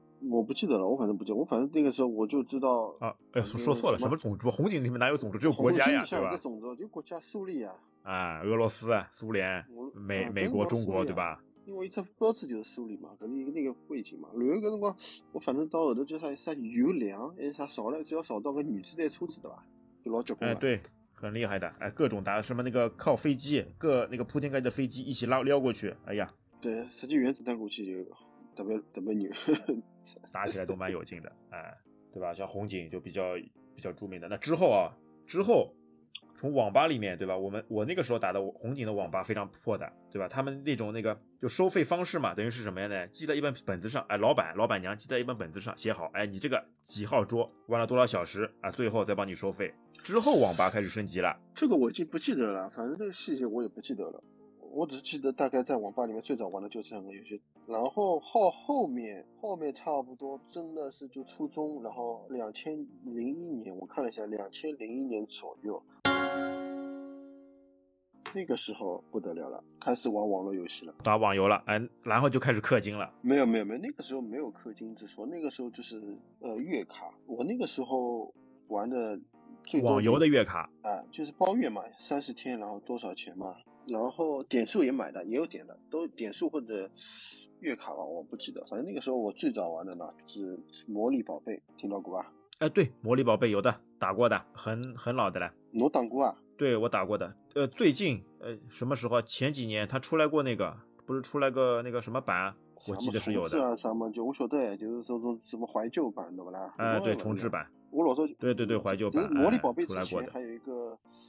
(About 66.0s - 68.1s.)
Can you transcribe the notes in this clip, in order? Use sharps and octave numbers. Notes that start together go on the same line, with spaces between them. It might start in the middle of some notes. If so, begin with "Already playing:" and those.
C#4 F#4 F5 C6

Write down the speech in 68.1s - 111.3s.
那个时候不得了了，开始玩网络游戏了，打网游了，哎，然后就开始氪金了。没有没有没有，那个时候没有氪金之说，那个时候就是呃月卡。我那个时候玩的最网游的月卡啊，就是包月嘛，三十天，然后多少钱嘛，然后点数也买的，也有点的，都点数或者月卡吧，我不记得。反正那个时候我最早玩的呢，就是魔力宝贝，听到过吧？哎，对，魔力宝贝有的打过的，很很老的了。我打过啊。对我打过的，呃，最近，呃，什么时候？前几年他出来过那个，不是出来个那个什么版？我记得是有的啊，什么就我晓得，就是这种什么怀旧版，对不啦？哎，对，重置版。我老早对对对怀旧版。魔力宝贝之前还有一个